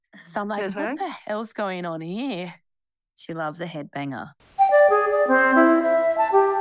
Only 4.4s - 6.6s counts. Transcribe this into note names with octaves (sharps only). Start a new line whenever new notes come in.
G5
D5
G#4
D5
C4
E4
E5
A5
G4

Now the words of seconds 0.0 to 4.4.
So I'm like, Mhm. what the hell's going on here? She loves a headbanger.